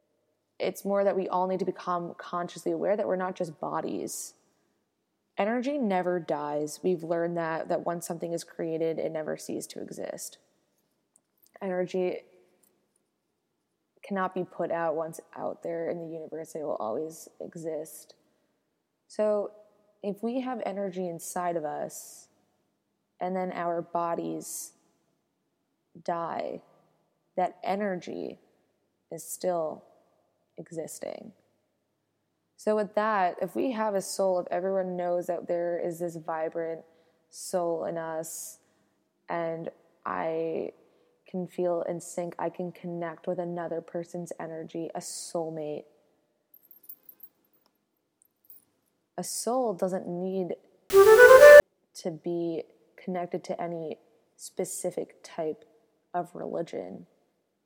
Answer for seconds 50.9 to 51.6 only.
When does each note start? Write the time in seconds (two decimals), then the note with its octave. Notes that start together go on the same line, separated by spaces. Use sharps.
50.93 G4
51.05 A4
51.17 B4
51.28 C5
51.40 D5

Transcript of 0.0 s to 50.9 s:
it's more that we all need to become consciously aware that we're not just bodies. Energy never dies. We've learned that that once something is created, it never ceases to exist energy cannot be put out once out there in the universe, it will always exist. So, if we have energy inside of us and then our bodies die, that energy is still existing. So, with that, if we have a soul, if everyone knows that there is this vibrant soul in us, and I can feel in sync. I can connect with another person's energy, a soulmate. A soul doesn't need